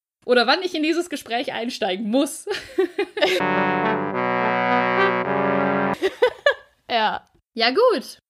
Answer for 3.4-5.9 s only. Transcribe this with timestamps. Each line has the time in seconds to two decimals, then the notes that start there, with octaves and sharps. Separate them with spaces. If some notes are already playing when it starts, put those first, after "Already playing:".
Already playing: G2 D3 F#3
3.54 G3
3.82 A3
4.10 B2 F#3
4.39 A3
4.67 B3
4.96 G4
5.24 F#2 C#3 G3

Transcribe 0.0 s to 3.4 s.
Oder wann ich in dieses Gespräch einsteigen muss.